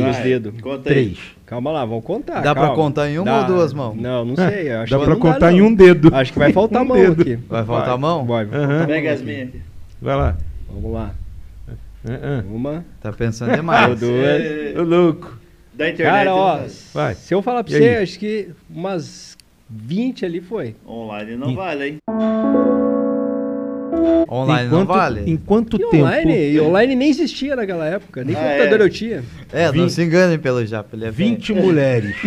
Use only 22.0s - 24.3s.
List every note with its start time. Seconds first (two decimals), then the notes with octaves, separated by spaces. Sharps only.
22.08 A3
22.44 C#4
22.54 B3
23.92 E4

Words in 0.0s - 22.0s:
nos dedos. Conta aí. Três. Calma lá, vamos contar. Dá pra calma. contar em uma Dá. ou duas mãos? Não, não sei. Acho Dá que pra contar não. em um dedo. Acho que vai faltar Um mão dedo. aqui. Vai faltar Vai. mão? Vai, Pega as minhas aqui. Vai lá. Vamos lá. Ah, ah. Uma. Tá pensando demais. Você- Ô, louco. Da internet. Cara, ó? Vai. se eu falar pra E você, aí? acho que umas 20 ali foi. Online não vale, hein?